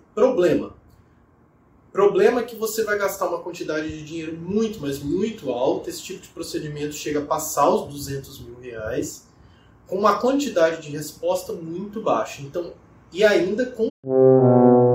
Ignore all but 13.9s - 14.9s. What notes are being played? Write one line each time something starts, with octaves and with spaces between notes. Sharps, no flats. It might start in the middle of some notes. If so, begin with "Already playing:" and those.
C3
B2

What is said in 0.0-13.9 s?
Problema: Problema é que você vai gastar uma quantidade de dinheiro muito, mas muito alta. Esse tipo de procedimento chega a passar os 200 mil reais, com uma quantidade de resposta muito baixa. Então, e ainda com